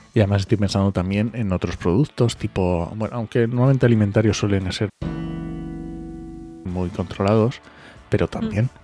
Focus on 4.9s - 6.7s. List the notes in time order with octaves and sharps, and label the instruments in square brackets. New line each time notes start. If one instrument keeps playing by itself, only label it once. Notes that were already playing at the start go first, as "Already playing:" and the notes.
[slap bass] F#1 C#2 F#2 [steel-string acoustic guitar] E3 B3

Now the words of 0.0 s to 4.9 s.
Y además estoy pensando también en otros productos, tipo, bueno, aunque normalmente alimentarios suelen ser